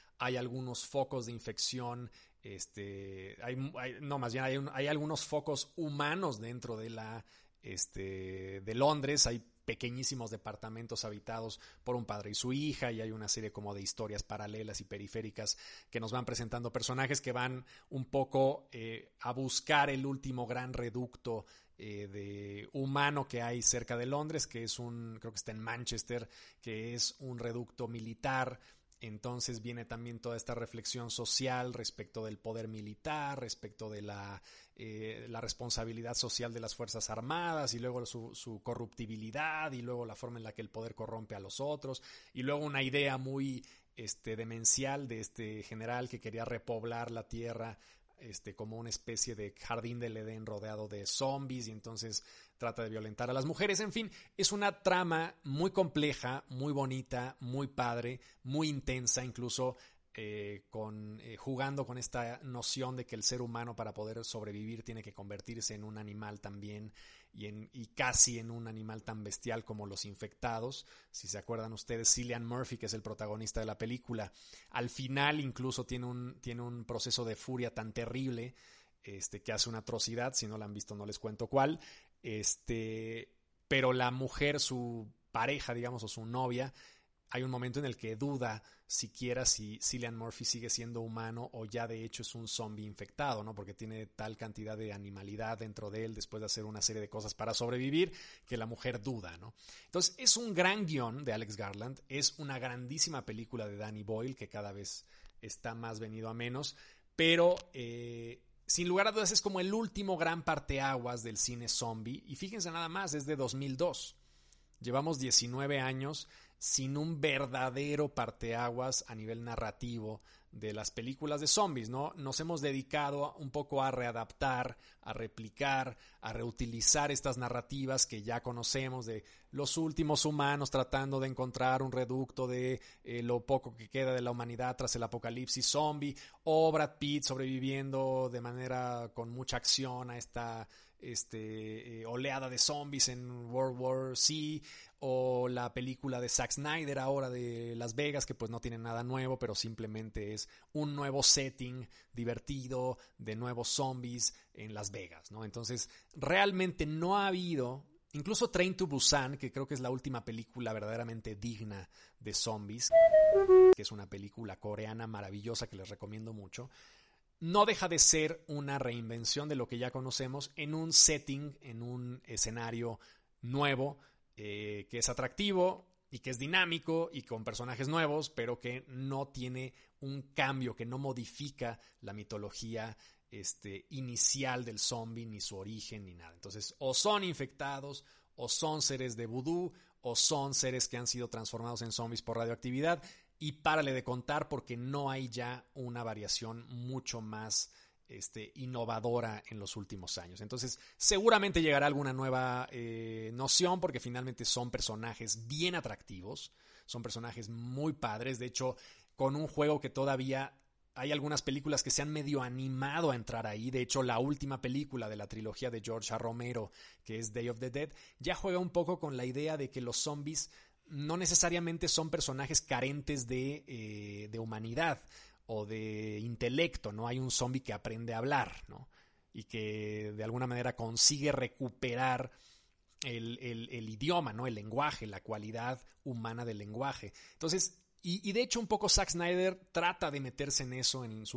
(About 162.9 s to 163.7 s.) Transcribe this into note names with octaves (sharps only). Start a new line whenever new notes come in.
E5
D#5
G4
F#4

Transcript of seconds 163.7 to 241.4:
que es una película coreana maravillosa que les recomiendo mucho, no deja de ser una reinvención de lo que ya conocemos en un setting, en un escenario nuevo, eh, que es atractivo, y que es dinámico y con personajes nuevos, pero que no tiene un cambio, que no modifica la mitología este, inicial del zombie, ni su origen, ni nada. Entonces, o son infectados, o son seres de vudú, o son seres que han sido transformados en zombies por radioactividad, y párale de contar porque no hay ya una variación mucho más este, innovadora en los últimos años. Entonces, seguramente llegará alguna nueva eh, noción porque finalmente son personajes bien atractivos, son personajes muy padres, de hecho, con un juego que todavía hay algunas películas que se han medio animado a entrar ahí. De hecho, la última película de la trilogía de George. Romero, que es Day of the Dead, ya juega un poco con la idea de que los zombies no necesariamente son personajes carentes de, eh, de humanidad o de intelecto, ¿no? Hay un zombie que aprende a hablar, ¿no? Y que de alguna manera consigue recuperar el, el, idioma, ¿no? El lenguaje, la cualidad humana del lenguaje. Entonces, y, de hecho un poco Zack Snyder trata de meterse en eso en su